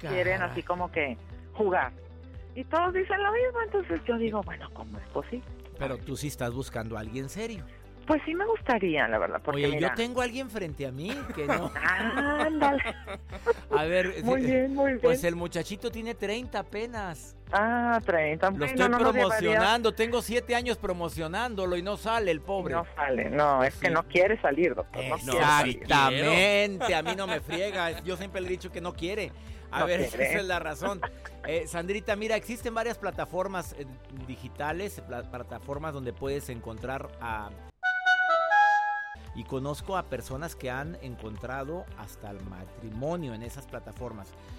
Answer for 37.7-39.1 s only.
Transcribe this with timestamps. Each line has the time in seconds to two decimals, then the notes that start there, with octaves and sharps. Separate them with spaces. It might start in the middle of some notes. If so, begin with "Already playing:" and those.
37.84 F#5
38.06 F#5
38.29 E5
38.51 G#5